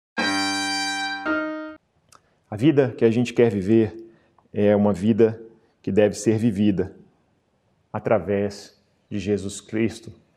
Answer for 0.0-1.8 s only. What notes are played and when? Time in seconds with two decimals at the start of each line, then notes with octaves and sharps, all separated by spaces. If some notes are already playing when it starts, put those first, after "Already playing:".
0.18 G2 G5
1.26 D#4 F6